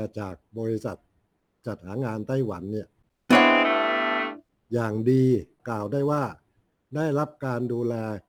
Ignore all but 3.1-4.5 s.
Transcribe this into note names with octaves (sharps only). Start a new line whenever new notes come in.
G#3 B3 C4 D4 E4 C#5 F#5
G2 A3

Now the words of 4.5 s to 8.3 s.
อย่างดีกล่าวได้ว่าได้รับการดูแล